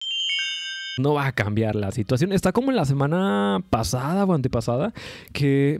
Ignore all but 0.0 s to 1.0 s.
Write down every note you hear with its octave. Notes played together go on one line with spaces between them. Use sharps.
G7
F7
F#7
C#7
G6